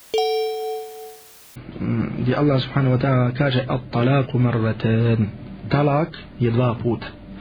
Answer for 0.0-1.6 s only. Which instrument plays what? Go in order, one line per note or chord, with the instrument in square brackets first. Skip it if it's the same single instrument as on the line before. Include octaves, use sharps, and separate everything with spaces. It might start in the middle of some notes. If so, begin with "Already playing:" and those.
[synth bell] A4 F#5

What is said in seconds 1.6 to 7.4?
mm, gdje Allah subhanahu wa ta'ala kaže at-talaku marratan talak je dva puta